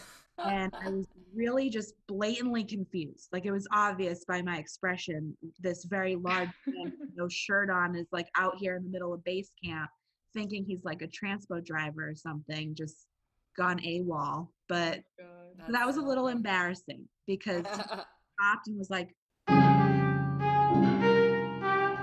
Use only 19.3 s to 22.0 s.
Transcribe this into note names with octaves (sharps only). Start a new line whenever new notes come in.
F2 C#3 G3 C4 G#4
G4
G#4
C3 G3 C#4 F4
A#4
G4